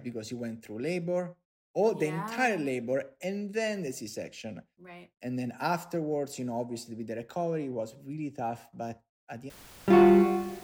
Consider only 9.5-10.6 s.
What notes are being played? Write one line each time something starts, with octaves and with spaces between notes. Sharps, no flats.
G3 F4 F#4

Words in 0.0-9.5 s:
Because you went through labor, all the entire labor, and then the C section. Right. And then afterwards, you know, obviously with the recovery was really tough, but at the